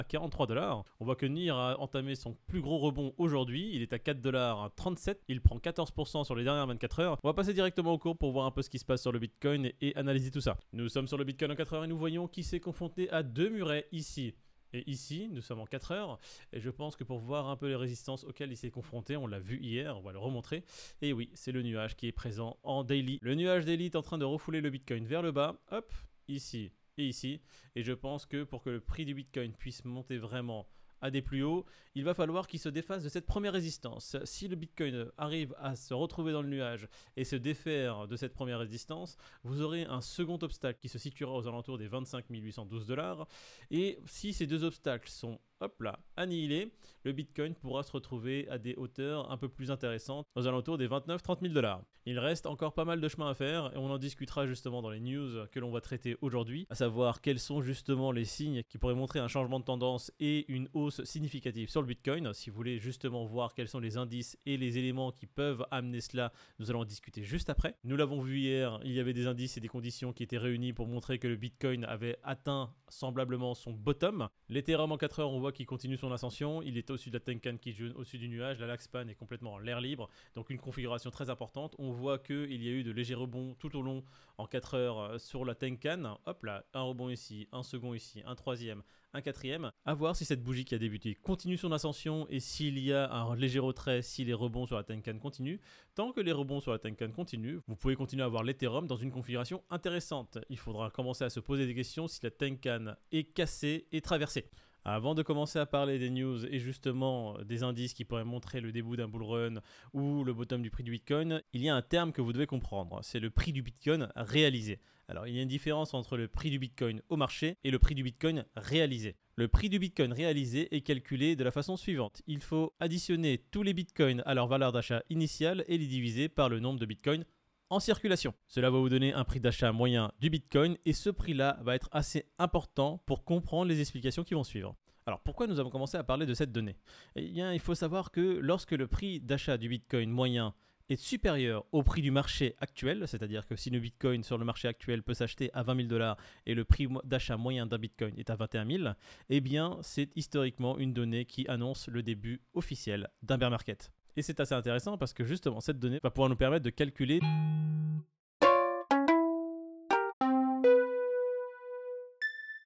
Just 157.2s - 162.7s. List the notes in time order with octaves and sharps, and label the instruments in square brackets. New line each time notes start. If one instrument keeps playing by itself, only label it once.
[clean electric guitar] D#3 F#4 G#5
[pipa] F4 C#5 D5
C#4
E4
G4 A#4
[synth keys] C4
B4
A6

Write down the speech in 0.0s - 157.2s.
43 dollars. On voit que NIR a entamé son plus gros rebond aujourd'hui. Il est à 4 dollars 37. Il prend 14% sur les dernières 24 heures. On va passer directement au cours pour voir un peu ce qui se passe sur le Bitcoin et analyser tout ça. Nous sommes sur le Bitcoin en 4 heures et nous voyons qui s'est confronté à deux murets ici. Et ici, nous sommes en 4 heures, et je pense que pour voir un peu les résistances auxquelles il s'est confronté, on l'a vu hier, on va le remontrer. Et oui, c'est le nuage qui est présent en daily. Le nuage daily est en train de refouler le Bitcoin vers le bas, hop, ici et ici. Et je pense que pour que le prix du Bitcoin puisse monter vraiment à des plus hauts, il va falloir qu'il se défasse de cette première résistance. Si le Bitcoin arrive à se retrouver dans le nuage et se défaire de cette première résistance, vous aurez un second obstacle qui se situera aux alentours des 25 812 dollars. Et si ces deux obstacles sont hop là, annihilé, le Bitcoin pourra se retrouver à des hauteurs un peu plus intéressantes, aux alentours des 29-30 000 dollars. Il reste encore pas mal de chemin à faire et on en discutera justement dans les news que l'on va traiter aujourd'hui, à savoir quels sont justement les signes qui pourraient montrer un changement de tendance et une hausse significative sur le Bitcoin. Si vous voulez justement voir quels sont les indices et les éléments qui peuvent amener cela, nous allons en discuter juste après. Nous l'avons vu hier, il y avait des indices et des conditions qui étaient réunis pour montrer que le Bitcoin avait atteint semblablement son bottom. L'Ethereum en 4 heures, on voit qui continue son ascension. Il est au-dessus de la Tenkan qui est au-dessus du nuage. La Laxpan est complètement en l'air libre. Donc une configuration très importante. On voit qu'il y a eu de légers rebonds tout au long en 4 heures euh, sur la Tenkan. Hop là, un rebond ici, un second ici, un troisième, un quatrième. À voir si cette bougie qui a débuté continue son ascension et s'il y a un léger retrait, si les rebonds sur la Tenkan continuent. Tant que les rebonds sur la Tenkan continuent, vous pouvez continuer à avoir l'Ethereum dans une configuration intéressante. Il faudra commencer à se poser des questions si la Tenkan est cassée et traversée. Avant de commencer à parler des news et justement des indices qui pourraient montrer le début d'un bull run ou le bottom du prix du Bitcoin, il y a un terme que vous devez comprendre, c'est le prix du Bitcoin réalisé. Alors il y a une différence entre le prix du Bitcoin au marché et le prix du Bitcoin réalisé. Le prix du Bitcoin réalisé est calculé de la façon suivante. Il faut additionner tous les Bitcoins à leur valeur d'achat initiale et les diviser par le nombre de Bitcoins en circulation. Cela va vous donner un prix d'achat moyen du Bitcoin et ce prix-là va être assez important pour comprendre les explications qui vont suivre. Alors pourquoi nous avons commencé à parler de cette donnée? Eh bien, il faut savoir que lorsque le prix d'achat du Bitcoin moyen est supérieur au prix du marché actuel, c'est-à-dire que si le Bitcoin sur le marché actuel peut s'acheter à 20 000 dollars et le prix d'achat moyen d'un Bitcoin est à 21 000, eh bien c'est historiquement une donnée qui annonce le début officiel d'un bear market. Et c'est assez intéressant parce que justement, cette donnée va pouvoir nous permettre de calculer